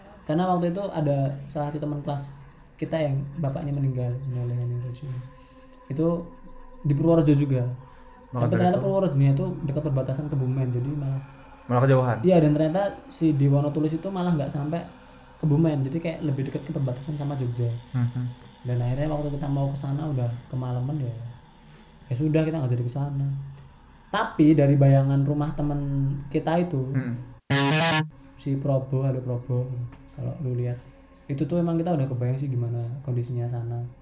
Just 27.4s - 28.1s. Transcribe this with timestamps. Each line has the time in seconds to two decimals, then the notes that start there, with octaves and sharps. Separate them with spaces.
27.51 C#3
27.71 D#3
27.81 E3
27.92 D#3